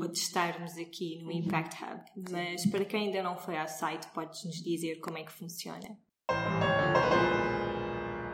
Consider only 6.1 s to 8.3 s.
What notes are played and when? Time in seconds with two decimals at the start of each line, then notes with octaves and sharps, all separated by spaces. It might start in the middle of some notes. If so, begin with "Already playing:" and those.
6.29 A1 C5
6.45 G#2 E3 G3
6.61 D#2 C#5
6.79 D3 F3
6.94 B1 C5
7.03 B4
7.11 A#2 F3 G#3 C5